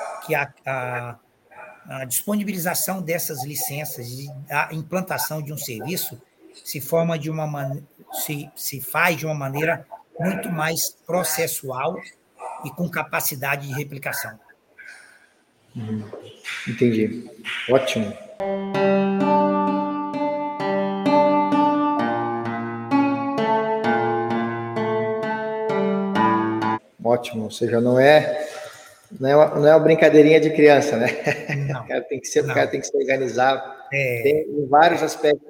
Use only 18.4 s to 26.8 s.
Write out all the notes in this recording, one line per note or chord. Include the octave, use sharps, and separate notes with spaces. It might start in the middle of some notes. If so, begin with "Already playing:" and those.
Already playing: G3
G3
D4
D4
D4
G3
D4
D4
A#2
A#2
C#4
A3
A#2
A#2
A3
A3
G3
A2
A2